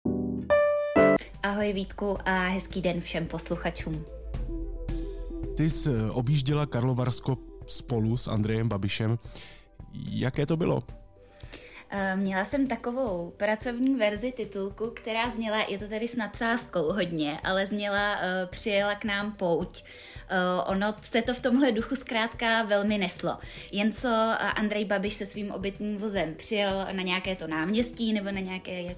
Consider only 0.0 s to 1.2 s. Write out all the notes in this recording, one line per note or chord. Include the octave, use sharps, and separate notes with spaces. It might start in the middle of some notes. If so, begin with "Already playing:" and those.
E2 B2 G3 D4 F#4
D5
D3 G3 D4 A4 C5 E5